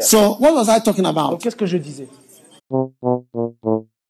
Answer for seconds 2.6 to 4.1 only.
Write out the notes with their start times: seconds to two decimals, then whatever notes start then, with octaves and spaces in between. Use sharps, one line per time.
2.72 C3
3.04 B2
3.35 A#2
3.65 A2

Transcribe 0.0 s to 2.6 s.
so what was I talking Donc, about? qu'est-ce que je disais